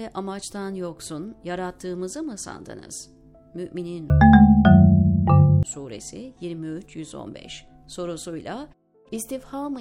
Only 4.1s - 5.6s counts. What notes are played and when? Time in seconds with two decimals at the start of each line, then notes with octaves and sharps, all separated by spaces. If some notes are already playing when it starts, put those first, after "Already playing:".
Already playing: D#2 D3
4.21 A3
4.33 G#3
4.65 F#2 D#3 F#3
5.27 G2 D3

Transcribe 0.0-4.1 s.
ve amaçtan yoksun yarattığımızı mı sandınız? Müminin